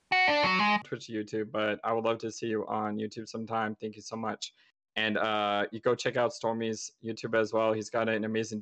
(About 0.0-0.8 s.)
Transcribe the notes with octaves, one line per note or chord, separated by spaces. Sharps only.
F#4
D4
F#3
G#3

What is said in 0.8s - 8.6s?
Twitch to YouTube, but I would love to see you on YouTube sometime. Thank you so much. And uh, you go check out Stormy's YouTube as well. He's got an amazing